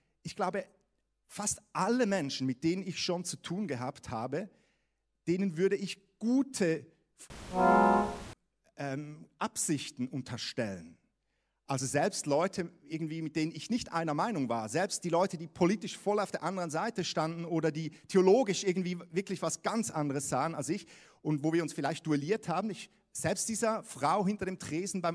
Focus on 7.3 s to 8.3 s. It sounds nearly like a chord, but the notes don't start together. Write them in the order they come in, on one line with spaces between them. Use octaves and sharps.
F#3 B3 F4 G#3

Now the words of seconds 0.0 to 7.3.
ich glaube, fast alle Menschen, mit denen ich schon zu tun gehabt habe, denen würde ich gute